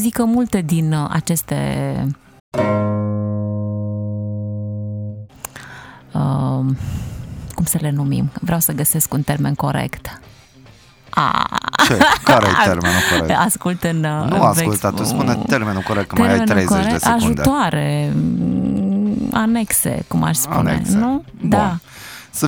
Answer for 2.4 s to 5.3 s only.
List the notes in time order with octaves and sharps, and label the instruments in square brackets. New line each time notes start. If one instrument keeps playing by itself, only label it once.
[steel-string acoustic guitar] F2 G#2